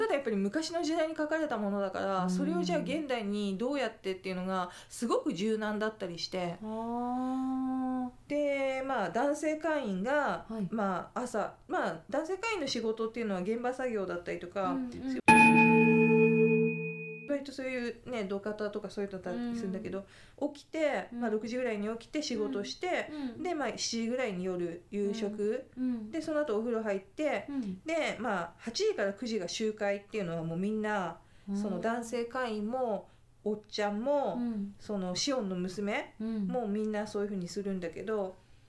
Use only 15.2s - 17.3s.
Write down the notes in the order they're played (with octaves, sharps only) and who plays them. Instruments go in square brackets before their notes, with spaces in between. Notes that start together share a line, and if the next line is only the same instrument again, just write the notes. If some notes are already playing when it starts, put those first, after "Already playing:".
[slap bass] E3 A#3 [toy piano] D#4 [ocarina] A4 [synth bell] D#7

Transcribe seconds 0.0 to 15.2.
ただやっぱり昔の時代に書かれたものだから、うん。それをじゃあ現代にどうやってっていうのがすごく柔軟だったりして。あでまあ男性会員が、はい。まあ朝まあ男性会員の仕事っていうのは現場作業だったりとか、うんうん。